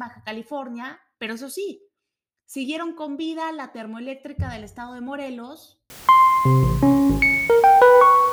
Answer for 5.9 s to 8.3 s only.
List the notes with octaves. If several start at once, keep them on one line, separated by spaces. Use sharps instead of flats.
C6
C3
A1
C#4
G#1
C#7
A#4
G5
B4
C#6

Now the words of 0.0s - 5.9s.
Baja California, pero eso sí, siguieron con vida la termoeléctrica del estado de Morelos